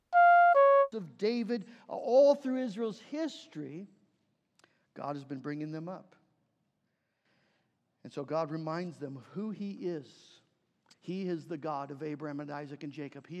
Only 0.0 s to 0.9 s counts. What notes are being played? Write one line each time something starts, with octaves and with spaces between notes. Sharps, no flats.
F5
C#5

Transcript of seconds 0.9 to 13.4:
of David, uh, all through Israel's history, God has been bringing them up. And so God reminds them of who He is he is the God of Abraham and Isaac and Jacob. He